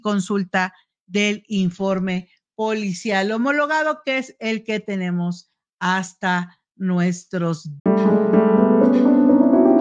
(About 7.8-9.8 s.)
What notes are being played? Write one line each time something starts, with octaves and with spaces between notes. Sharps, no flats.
G3 A3
G#3
G3
G3 A3
A3 B3
B3 C#4
C4 D4
C#4 D#4
D4 E4
E4 F#4
F4 G4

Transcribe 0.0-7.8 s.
consulta del informe policial homologado, que es el que tenemos hasta nuestros